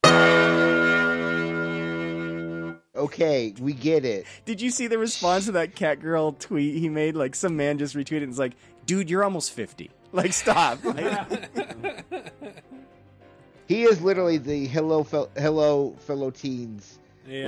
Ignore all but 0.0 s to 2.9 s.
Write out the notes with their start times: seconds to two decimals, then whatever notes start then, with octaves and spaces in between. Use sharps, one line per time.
0.04 E2 D#5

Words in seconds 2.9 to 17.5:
Okay, we get it. Did you see the response to that cat girl tweet he made? Like some man just retweeted and was like, "Dude, you're almost 50. Like, stop." Like, He is literally the hello, fel- hello, fellow teens, Yeah.